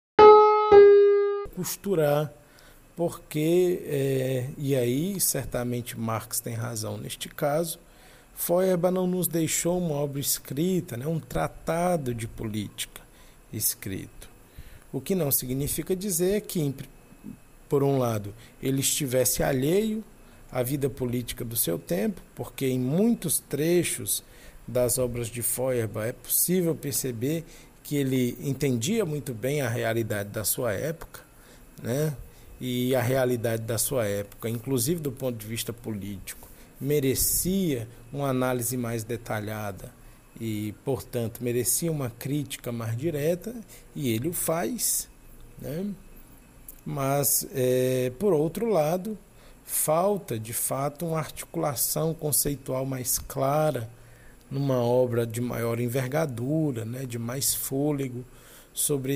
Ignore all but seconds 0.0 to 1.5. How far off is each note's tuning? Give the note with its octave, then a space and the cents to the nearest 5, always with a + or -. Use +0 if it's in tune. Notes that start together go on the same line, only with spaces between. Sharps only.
G#4 +35
G#4 -45